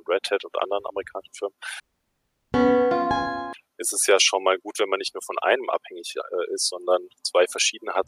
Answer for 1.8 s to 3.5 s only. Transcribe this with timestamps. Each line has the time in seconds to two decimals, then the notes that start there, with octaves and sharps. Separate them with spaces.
2.54 B3 C#4
2.91 F4
3.11 G#5